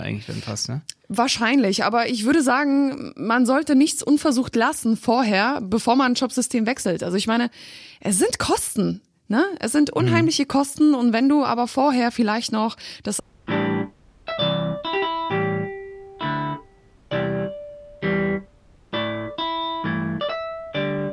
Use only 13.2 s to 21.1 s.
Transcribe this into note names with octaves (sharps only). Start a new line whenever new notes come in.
A2 E3 G3 D4
E5
C2 C3 E3 D5
E4
G4
E4
A2 E3 G3 G4
D2 D3 A3 E4
E2 C3 G3 E4 D5
E2 E3 G3
A2 A3 E4 D5
E4
G2 E3 A3 E4
D5
E5
D2 D3 G3 D5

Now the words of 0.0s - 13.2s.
eigentlich dann fast, ne? Wahrscheinlich, aber ich würde sagen, man sollte nichts unversucht lassen vorher, bevor man ein Shopsystem wechselt. Also ich meine, es sind Kosten. Ne? Es sind unheimliche Kosten und wenn du aber vorher vielleicht noch das